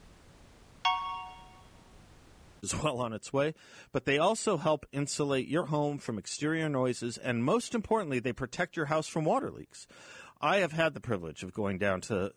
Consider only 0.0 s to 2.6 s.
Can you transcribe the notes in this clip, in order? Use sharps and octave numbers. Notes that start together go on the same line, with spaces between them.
F#5 A#5 C#6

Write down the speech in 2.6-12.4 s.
is well on its way, but they also help insulate your home from exterior noises, and most importantly, they protect your house from water leaks. I have had the privilege of going down to